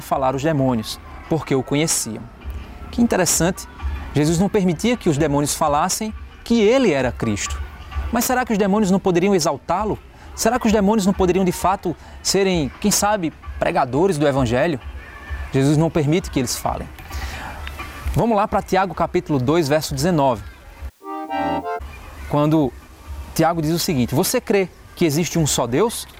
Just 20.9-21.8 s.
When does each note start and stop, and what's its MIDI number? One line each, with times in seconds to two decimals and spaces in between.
21.03 21.24 63
21.03 21.24 67
21.30 21.57 40
21.30 21.57 61
21.30 21.57 62
21.30 21.57 76
21.30 21.57 79
21.30 21.57 82
21.63 21.76 69
21.63 21.76 72
21.63 21.76 77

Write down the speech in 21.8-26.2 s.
Quando Tiago diz o seguinte: Você crê que existe um só Deus?